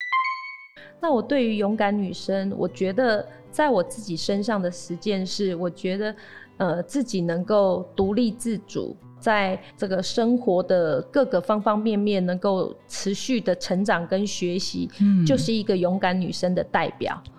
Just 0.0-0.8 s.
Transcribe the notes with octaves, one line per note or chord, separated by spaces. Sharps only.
B6
C6
C#7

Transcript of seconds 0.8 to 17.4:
那我对于勇敢女生，我觉得在我自己身上的实践是，我觉得呃自己能够独立自主，在这个生活的各个方方面面能够持续的成长跟学习，嗯就是一个勇敢女生的代表。